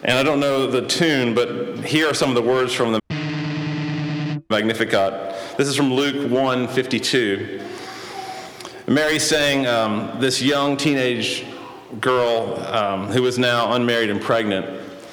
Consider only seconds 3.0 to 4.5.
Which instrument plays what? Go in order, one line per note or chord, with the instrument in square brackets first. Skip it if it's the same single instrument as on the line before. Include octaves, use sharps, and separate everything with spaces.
[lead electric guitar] D3 D#3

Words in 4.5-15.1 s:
Magnificat. This is from Luke 1 52. Mary sang um, this young teenage girl um, who is now unmarried and pregnant.